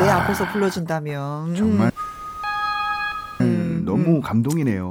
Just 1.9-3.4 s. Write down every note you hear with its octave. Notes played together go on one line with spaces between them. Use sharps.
D#6
G#5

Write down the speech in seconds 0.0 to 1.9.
내 앞에서 불러준다면. 정말